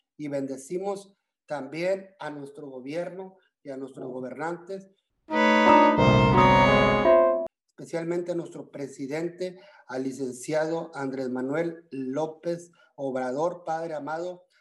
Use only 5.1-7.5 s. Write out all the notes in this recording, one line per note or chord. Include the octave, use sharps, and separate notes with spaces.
A3 D#4 B4 C#5
D4 F4 A#5 D#6
G1 C2 A#2 A#4 C5
B3 C4 F#4 C#5 A#5 D#6
G#3
F4 C5 E5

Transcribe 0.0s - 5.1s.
y bendecimos también a nuestro gobierno y a nuestros gobernantes,